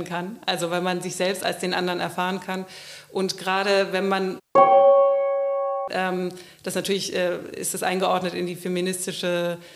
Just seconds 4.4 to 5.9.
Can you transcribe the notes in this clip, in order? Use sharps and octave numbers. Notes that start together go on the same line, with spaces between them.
C#5 G5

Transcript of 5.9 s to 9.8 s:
ähm, das natürlich äh, ist das eingeordnet in die feministische